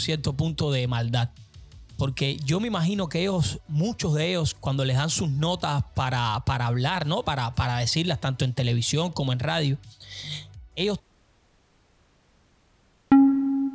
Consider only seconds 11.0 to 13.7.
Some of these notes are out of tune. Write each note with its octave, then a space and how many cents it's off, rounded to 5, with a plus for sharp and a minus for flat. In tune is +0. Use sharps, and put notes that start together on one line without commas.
C#4 -25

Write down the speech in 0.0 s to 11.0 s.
cierto punto de maldad. Porque yo me imagino que ellos, muchos de ellos, cuando les dan sus notas para, para hablar, ¿no? Para, para decirlas tanto en televisión como en radio, ellos